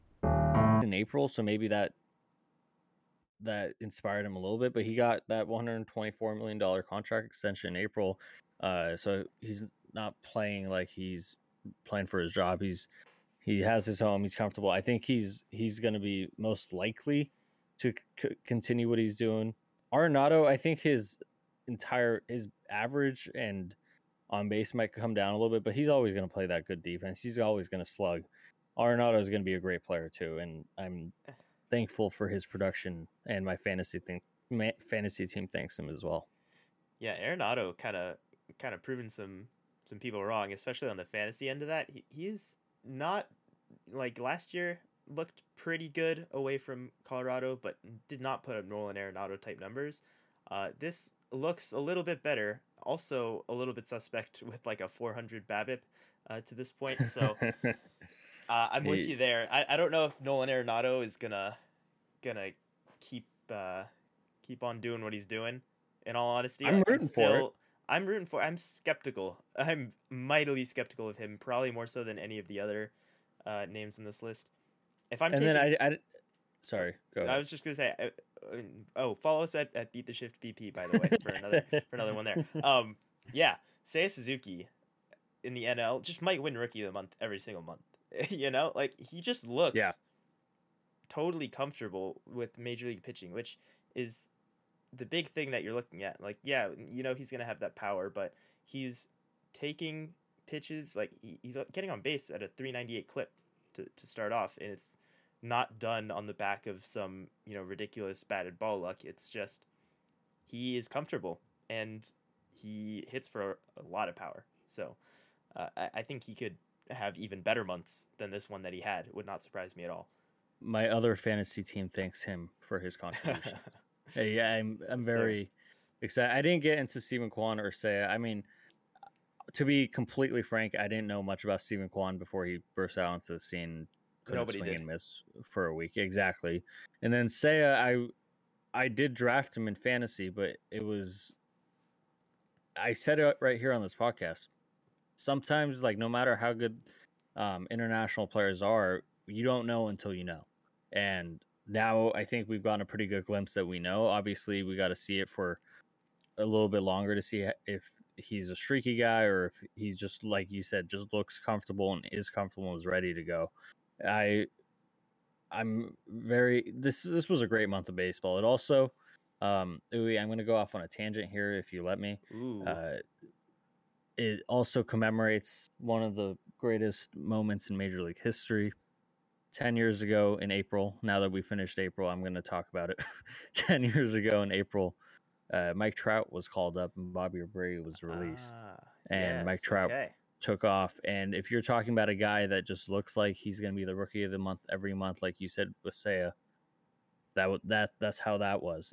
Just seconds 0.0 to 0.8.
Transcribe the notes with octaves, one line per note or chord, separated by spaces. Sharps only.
D#1
A2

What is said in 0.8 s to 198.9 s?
in April, so maybe that that inspired him a little bit. But he got that 124 million dollar contract extension in April, uh, so he's not playing like he's playing for his job. He's he has his home. He's comfortable. I think he's he's going to be most likely to c- continue what he's doing. Arenado, I think his entire his average and on base might come down a little bit, but he's always going to play that good defense. He's always going to slug. Arenado is going to be a great player too, and I'm thankful for his production and my fantasy thing. fantasy team thanks him as well. Yeah, Arenado kind of kind of proven some some people wrong, especially on the fantasy end of that. He, he's not like last year looked pretty good away from Colorado, but did not put up Nolan Arenado type numbers. Uh, this looks a little bit better. Also, a little bit suspect with like a 400 BABIP uh, to this point. So Uh, I'm with you there. I, I don't know if Nolan Arenado is gonna gonna keep uh, keep on doing what he's doing. In all honesty, I'm rooting I'm still, for it. I'm rooting for. I'm skeptical. I'm mightily skeptical of him. Probably more so than any of the other uh, names in this list. If I'm and taking, then I, I sorry. I was just gonna say. Oh, follow us at, at beat the shift BP by the way for another for another one there. Um, yeah, Seiya Suzuki in the NL just might win Rookie of the Month every single month. you know, like he just looks yeah. totally comfortable with major league pitching, which is the big thing that you're looking at. Like, yeah, you know he's gonna have that power, but he's taking pitches like he, he's getting on base at a 398 clip to, to start off and it's not done on the back of some you know ridiculous batted ball luck it's just he is comfortable and he hits for a lot of power so uh, I, I think he could have even better months than this one that he had. It would not surprise me at all. My other fantasy team thanks him for his contribution. hey, I'm I'm very so, excited. I didn't get into Steven Kwan or say. I mean, to be completely frank, I didn't know much about Steven Kwan before he burst out into the scene. Couldn't Nobody swing did. and miss for a week exactly, and then Seiya, I I did draft him in fantasy, but it was I said it right here on this podcast sometimes like no matter how good um, international players are, you don't know until you know. And now I think we've gotten a pretty good glimpse that we know. Obviously, we got to see it for a little bit longer to see if he's a streaky guy or if he's just like you said, just looks comfortable and is comfortable and is ready to go. I I'm very this this was a great month of baseball. It also um Uwe, I'm gonna go off on a tangent here if you let me. Ooh. Uh, it also commemorates one of the greatest moments in Major League history. 10 years ago in April, now that we finished April, I'm going to talk about it. 10 years ago in April, uh, Mike Trout was called up and Bobby Abreu was released. Ah, and Mike Trout Okay. took off. And if you're talking about a guy that just looks like he's going to be the rookie of the month every month, like you said with Seiya, that wa- that that's how that was.